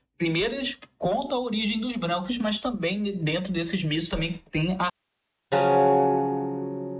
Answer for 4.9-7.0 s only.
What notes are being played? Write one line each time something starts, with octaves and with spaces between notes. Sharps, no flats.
C#3 F3 F#3 C#4 F4 F#4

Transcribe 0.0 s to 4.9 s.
Primeiro, eles contam a origem dos brancos, mas também dentro desses mitos também tem a